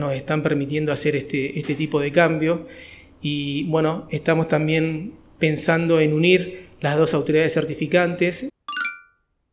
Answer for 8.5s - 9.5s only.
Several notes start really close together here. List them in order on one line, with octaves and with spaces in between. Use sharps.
D6 F7 F#6 F6 D7